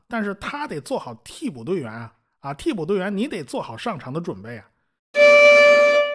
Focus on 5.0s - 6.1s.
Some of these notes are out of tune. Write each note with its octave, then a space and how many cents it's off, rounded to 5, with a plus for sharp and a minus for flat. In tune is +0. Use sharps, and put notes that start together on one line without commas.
D5 -10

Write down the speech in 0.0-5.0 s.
但是他得做好替补队员啊！啊，替补队员你得做好上场的准备啊！